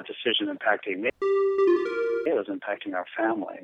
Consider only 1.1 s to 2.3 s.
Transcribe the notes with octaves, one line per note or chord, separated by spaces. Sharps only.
G4
G4
F4
G4
A#4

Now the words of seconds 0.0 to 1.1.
decision impacting me,